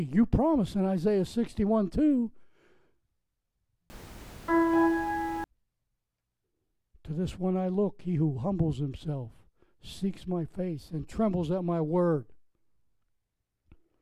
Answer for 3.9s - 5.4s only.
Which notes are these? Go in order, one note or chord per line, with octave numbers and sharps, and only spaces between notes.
E4
G#5